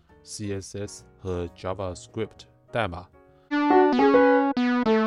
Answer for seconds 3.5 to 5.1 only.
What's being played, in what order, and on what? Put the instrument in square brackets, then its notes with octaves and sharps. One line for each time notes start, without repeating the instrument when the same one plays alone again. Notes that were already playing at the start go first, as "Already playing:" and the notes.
Already playing: [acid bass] D4
[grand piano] F#4
[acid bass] B3
[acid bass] C#4 [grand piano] G#4
[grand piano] B4
[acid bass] B3
[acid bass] A3 [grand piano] A4